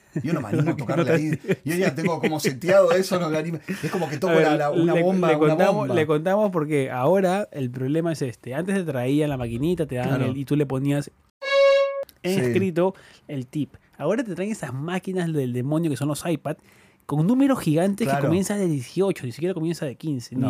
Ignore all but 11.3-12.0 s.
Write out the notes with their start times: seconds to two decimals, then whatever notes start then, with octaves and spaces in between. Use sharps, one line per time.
11.44 C#5